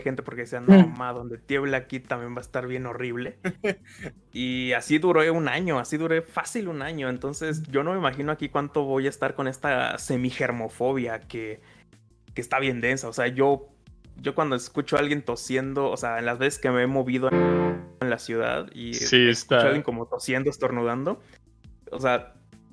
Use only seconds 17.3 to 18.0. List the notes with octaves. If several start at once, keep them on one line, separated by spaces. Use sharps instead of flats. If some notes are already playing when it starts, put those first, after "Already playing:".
Already playing: F2 D3 F3